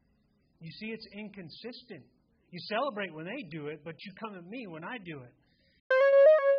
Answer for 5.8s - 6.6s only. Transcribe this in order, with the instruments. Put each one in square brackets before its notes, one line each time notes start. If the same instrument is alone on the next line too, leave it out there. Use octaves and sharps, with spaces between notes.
[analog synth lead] C5
C#5
C#5
D#5
C#5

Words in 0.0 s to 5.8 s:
You see, it's inconsistent. You celebrate when they do it, but you come at me when I do it.